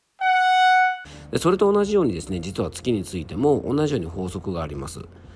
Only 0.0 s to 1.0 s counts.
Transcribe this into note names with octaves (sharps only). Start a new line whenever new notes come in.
F#5